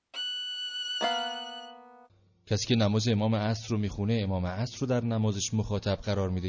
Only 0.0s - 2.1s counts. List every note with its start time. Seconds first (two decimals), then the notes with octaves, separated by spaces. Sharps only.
0.14 F#6
1.01 A#3 B3 F5